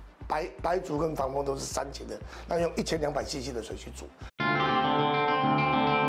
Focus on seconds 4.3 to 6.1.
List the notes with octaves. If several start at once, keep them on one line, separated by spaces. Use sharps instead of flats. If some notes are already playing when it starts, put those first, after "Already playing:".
D2 F4
C4 G4
C4
D3
D3
C4
C4
D2
C4
D3
C4